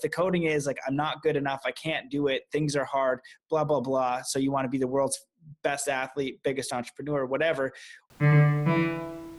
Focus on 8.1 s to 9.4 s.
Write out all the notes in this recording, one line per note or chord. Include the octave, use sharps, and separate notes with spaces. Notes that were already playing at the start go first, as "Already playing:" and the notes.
D3
E3